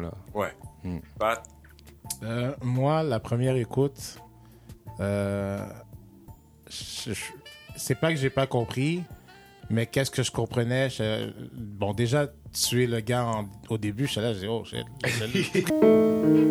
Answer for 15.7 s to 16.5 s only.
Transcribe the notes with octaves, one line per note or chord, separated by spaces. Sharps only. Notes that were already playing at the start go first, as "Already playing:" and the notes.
Already playing: D#4
A3
D#3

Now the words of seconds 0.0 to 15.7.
là. ouais. Hmm. Pat, Euh, moi, la première écoute, euh, je- je- c'est pas que j'ai pas compris, mais qu'est-ce que je comprenais? Je- Bon, déjà, tuer le gars en- au début, je suis là, je dis, oh shit.